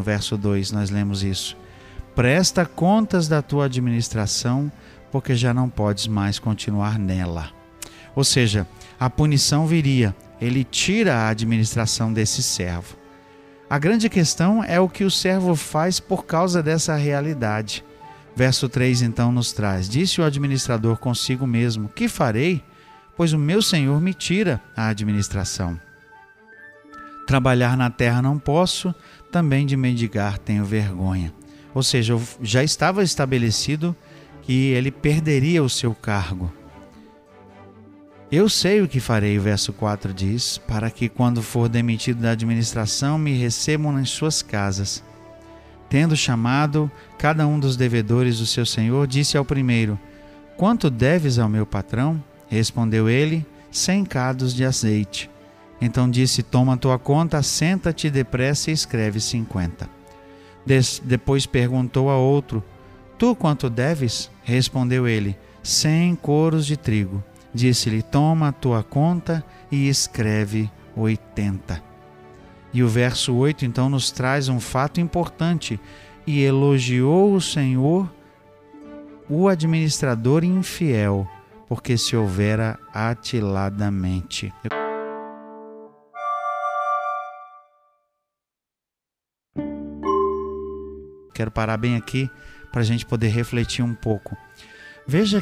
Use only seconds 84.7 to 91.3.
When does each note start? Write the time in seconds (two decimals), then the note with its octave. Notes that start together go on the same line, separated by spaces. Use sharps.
84.71 D3 A3
86.15 D5 F5 F#5 D6
89.56 D2 D4
90.03 D#4 G4 C6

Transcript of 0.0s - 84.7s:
verso 2 nós lemos isso. Presta contas da tua administração, porque já não podes mais continuar nela. Ou seja, a punição viria, ele tira a administração desse servo. A grande questão é o que o servo faz por causa dessa realidade. Verso 3 então nos traz: Disse o administrador consigo mesmo: Que farei? Pois o meu senhor me tira a administração. Trabalhar na terra não posso, também de mendigar tenho vergonha. Ou seja, já estava estabelecido que ele perderia o seu cargo. Eu sei o que farei, o verso 4 diz, para que quando for demitido da administração me recebam nas suas casas. Tendo chamado cada um dos devedores do seu senhor, disse ao primeiro: Quanto deves ao meu patrão? Respondeu ele: Cem cados de azeite. Então disse: Toma tua conta, senta-te depressa e escreve cinquenta. Des depois perguntou a outro: Tu quanto deves? Respondeu ele: Cem coros de trigo. Disse-lhe: Toma a tua conta e escreve oitenta. E o verso 8 então nos traz um fato importante. E elogiou o Senhor o administrador infiel, porque se houvera atiladamente. Eu